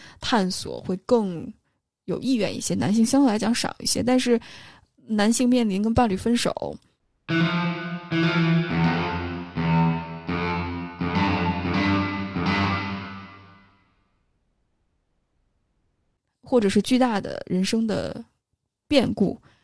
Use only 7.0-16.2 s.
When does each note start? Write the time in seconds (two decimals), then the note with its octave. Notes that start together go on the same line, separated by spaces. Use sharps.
7.30 E3
7.40 F3
8.12 E3
8.23 F3
8.34 E3
8.70 E2
8.84 F2
9.57 E2
10.29 F2
11.01 F2
11.15 G2
11.28 F2
11.65 F2
11.73 G2
12.36 F2
12.46 G2